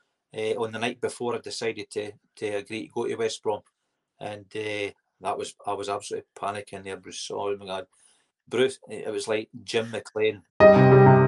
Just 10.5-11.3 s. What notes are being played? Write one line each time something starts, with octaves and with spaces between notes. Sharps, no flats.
G3 D#5
C3
G3
C3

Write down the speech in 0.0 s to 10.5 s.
uh, on the night before I decided to to agree to go to West Brom, and uh, that was I was absolutely panicking there, Bruce. Oh my god, Bruce! It was like Jim McLean.